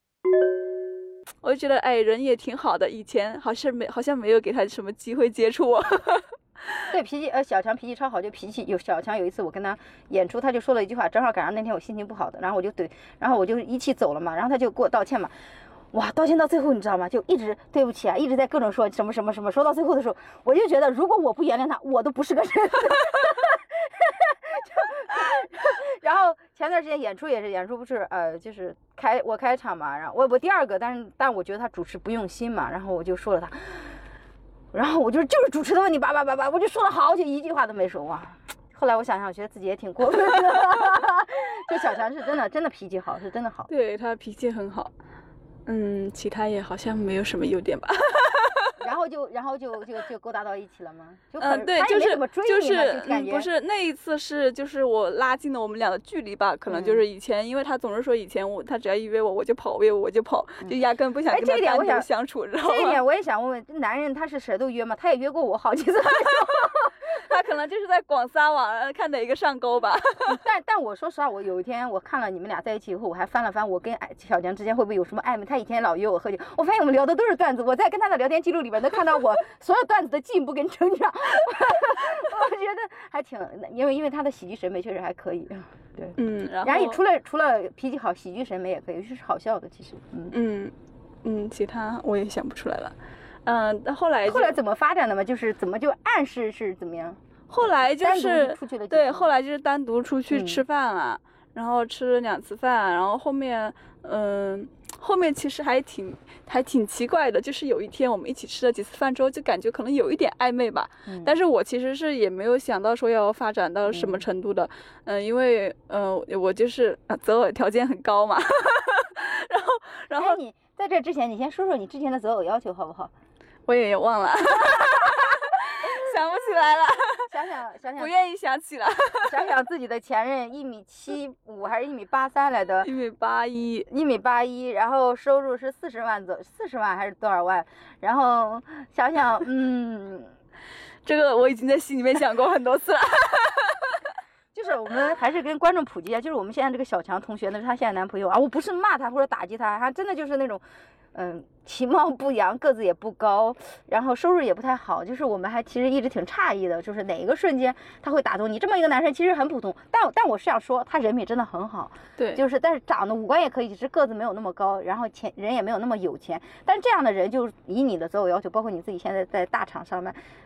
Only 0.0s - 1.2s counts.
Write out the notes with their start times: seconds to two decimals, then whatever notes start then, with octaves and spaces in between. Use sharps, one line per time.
0.25 F#4
0.33 D#5
0.41 C#5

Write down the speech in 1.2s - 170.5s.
我就觉得哎人也挺好的，以前好像没好像没有给他什么机会接触我。对脾气，呃，小强脾气超好，就脾气有小强有一次我跟他演出，他就说了一句话，正好赶上那天我心情不好的，然后我就怼，然后我就一气走了嘛，然后他就给我道歉嘛，哇，道歉到最后你知道吗？就一直对不起啊，一直在各种说什么什么什么，说到最后的时候，我就觉得如果我不原谅他，我都不是个人。就然后前段时间演出也是演出不是呃就是开我开场嘛，然后我我第二个，但是但我觉得他主持不用心嘛，然后我就说了他。然后我就就是主持的问题，叭叭叭叭，我就说了好久，一句话都没说哇。后来我想想，我觉得自己也挺过分的。就小强是真的，真的脾气好，是真的好。对他脾气很好，嗯，其他也好像没有什么优点吧。然后就，然后就就就勾搭到一起了吗？嗯，对，就是就是，不是那一次是就是我拉近了我们俩的距离吧？可能就是以前，因为他总是说以前我他只要一约我我就跑，约我我就跑，就压根不想跟他单独相处，知道吗？这一点我也想问问，男人他是谁都约吗？他也约过我好几次。他可能就是在广撒网看哪个上钩吧。但但我说实话，我有一天我看了你们俩在一起以后，我还翻了翻我跟小强之间会不会有什么暧昧？他以前老约我喝酒，我发现我们聊的都是段子。我在跟他的聊天记录里边能看到我 所有段子的进步跟成长。我觉得还挺，因为因为他的喜剧审美确实还可以。对，嗯，然后除了除了脾气好，喜剧审美也可以，就是好笑的。其实，嗯嗯嗯，其他我也想不出来了。嗯，那后来后来怎么发展的嘛？就是怎么就暗示是怎么样？后来就是对，后来就是单独出去吃饭了，然后吃了两次饭，然后后面嗯，后面其实还挺还挺奇怪的，就是有一天我们一起吃了几次饭之后，就感觉可能有一点暧昧吧。但是我其实是也没有想到说要发展到什么程度的，嗯，因为嗯，我就是择偶条件很高嘛。然后然后你在这之前，你先说说你之前的择偶要求好不好？我也忘了，想不起来了，想想想想，不愿意想起了。想想自己的前任一米七五还是一米八三来的，一米八一，一米八一，然后收入是四十万左，四十万还是多少万？然后想想，嗯，这个我已经在心里面想过很多次了。就是我们还是跟观众普及一下，就是我们现在这个小强同学呢，是她现在男朋友啊，我不是骂他或者打击他，他真的就是那种，嗯，其貌不扬，个子也不高，然后收入也不太好，就是我们还其实一直挺诧异的，就是哪一个瞬间他会打动你？这么一个男生其实很普通，但但我是想说，他人品真的很好，对，就是但是长得五官也可以，只是个子没有那么高，然后钱人也没有那么有钱，但这样的人就以你的择偶要求，包括你自己现在在大厂上班。